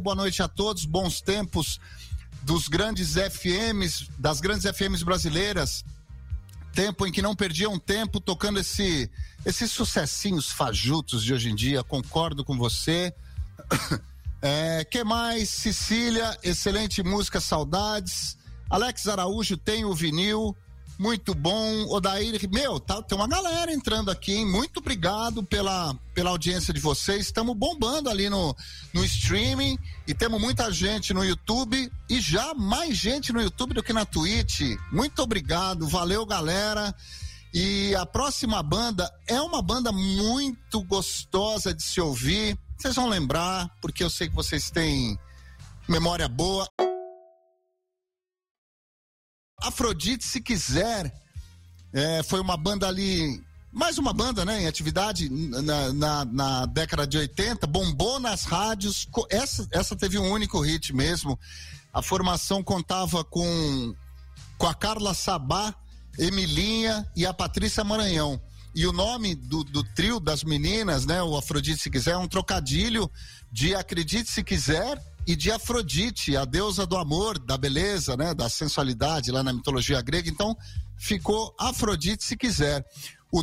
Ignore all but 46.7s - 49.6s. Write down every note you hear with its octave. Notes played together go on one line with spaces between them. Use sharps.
F#4 E5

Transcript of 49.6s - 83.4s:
Afrodite, se quiser, é, foi uma banda ali, mais uma banda, né, em atividade na, na, na década de 80, bombou nas rádios. Essa, essa teve um único hit mesmo. A formação contava com, com a Carla Sabá, Emilinha e a Patrícia Maranhão. E o nome do, do trio das meninas, né, o Afrodite se quiser, é um trocadilho de Acredite se quiser e de Afrodite, a deusa do amor, da beleza, né, da sensualidade lá na mitologia grega. Então, ficou Afrodite se quiser. O